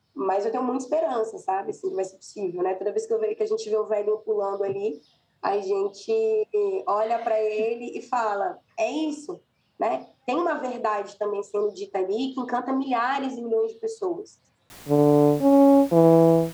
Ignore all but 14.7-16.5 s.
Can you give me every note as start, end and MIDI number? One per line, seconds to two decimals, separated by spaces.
14.88 15.35 50
15.41 15.82 61
15.92 16.46 52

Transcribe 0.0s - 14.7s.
Mas eu tenho muita esperança, sabe, assim, que vai ser possível, né? Toda vez que, eu vejo, que a gente vê o velho pulando ali, a gente olha para ele e fala, é isso, né? Tem uma verdade também sendo dita ali que encanta milhares e milhões de pessoas.